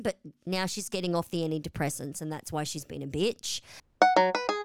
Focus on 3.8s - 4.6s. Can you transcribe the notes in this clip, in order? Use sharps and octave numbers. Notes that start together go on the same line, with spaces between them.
F#5
F#3
B4
G#4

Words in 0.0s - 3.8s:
But now she's getting off the antidepressants, and that's why she's been a bitch.